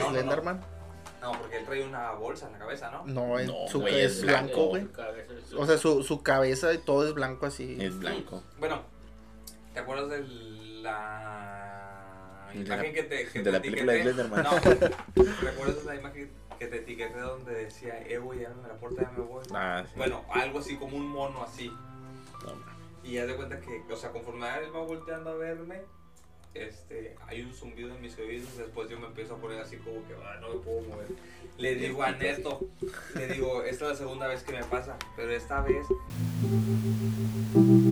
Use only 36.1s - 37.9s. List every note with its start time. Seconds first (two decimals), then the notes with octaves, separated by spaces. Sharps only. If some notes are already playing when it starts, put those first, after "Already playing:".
Already playing: A2 E3 B3
36.41 A2 A3 G4
37.55 B2 G3 E4 G4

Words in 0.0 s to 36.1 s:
¿Es No, no, porque él trae una bolsa en la cabeza, ¿no? No, es, No, su, güey, es es blanco, blanco. güey. O sea, su, su cabeza y todo es blanco así. Es blanco. Bueno, ¿te acuerdas de la De imagen la- que te que de te la película de. No, ¿recuerdas la imagen que te etiqueté donde decía, eh, güey, ya me la puerta, ya me voy? Ah, sí. Bueno, algo así como un mono así. No. Y ya de cuenta que, o sea, conforme él va volteando a verme, este, hay un zumbido en mis oídos. Después yo me empiezo a poner así como que, "Ah, no me puedo mover. Le digo a Neto, le digo, esta es la segunda vez que me pasa, pero esta vez